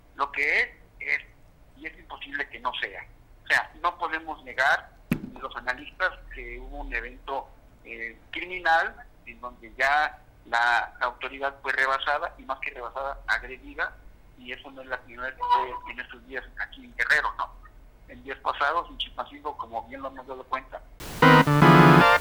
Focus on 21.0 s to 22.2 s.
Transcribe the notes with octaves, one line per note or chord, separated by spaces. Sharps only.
D#3 B3 C4 A#4 B4
D3
D3 E3 F3 B3 G#4
A#4 C5 D5 F5 A5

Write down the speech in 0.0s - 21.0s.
lo que es, es y es imposible que no sea. O sea, no podemos negar los analistas que hubo un evento eh, criminal en donde ya la, autoridad fue rebasada y más que rebasada, agredida y eso no es la primera vez en estos días aquí en Guerrero, ¿no? En días pasados en Chilpancingo, como bien lo hemos dado cuenta,